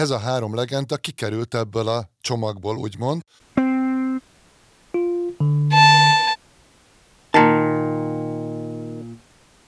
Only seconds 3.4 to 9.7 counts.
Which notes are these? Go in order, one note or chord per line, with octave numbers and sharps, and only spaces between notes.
C4
F4
D3
A5
A#2 D#3 A5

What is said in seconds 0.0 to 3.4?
ez a három legenda kikerült ebből a csomagból, úgymond,